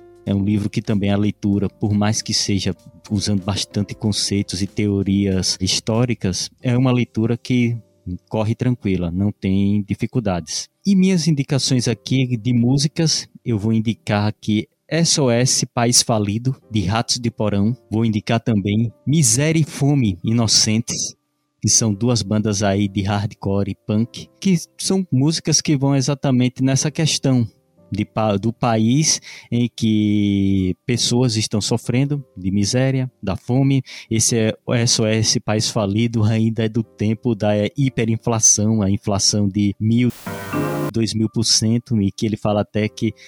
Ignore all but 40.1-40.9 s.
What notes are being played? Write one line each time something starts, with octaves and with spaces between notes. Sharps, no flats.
G2
D3 F3 G#3 C4 D4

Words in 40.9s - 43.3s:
dois mil por cento, e que ele fala até que